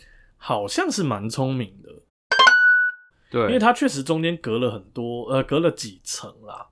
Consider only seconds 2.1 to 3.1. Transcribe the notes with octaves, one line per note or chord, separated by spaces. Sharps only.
G6
C6
F#6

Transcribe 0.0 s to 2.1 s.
好像是蛮聪明的。